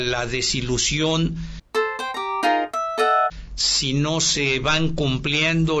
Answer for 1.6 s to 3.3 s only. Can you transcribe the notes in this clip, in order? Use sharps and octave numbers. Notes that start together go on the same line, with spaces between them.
A4 C5
C5 G5
G4 A#5
D#4 F4 G#4 A#4
E5
A4 D#5 E5 F#5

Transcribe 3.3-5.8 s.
si no se van cumpliendo